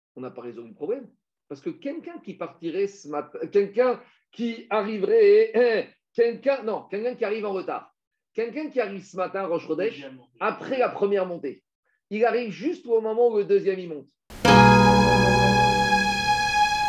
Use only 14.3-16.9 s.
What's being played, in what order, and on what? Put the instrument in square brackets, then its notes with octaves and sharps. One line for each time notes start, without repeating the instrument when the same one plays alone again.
[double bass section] B1 G3 [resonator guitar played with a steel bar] A#3 G#4 [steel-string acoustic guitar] B4 [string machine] G#5